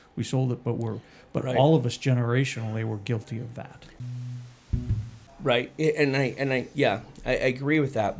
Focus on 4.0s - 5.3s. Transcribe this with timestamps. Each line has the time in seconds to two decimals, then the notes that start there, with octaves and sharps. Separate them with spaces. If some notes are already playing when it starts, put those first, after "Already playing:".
Already playing: B2
4.73 B2
4.89 G#2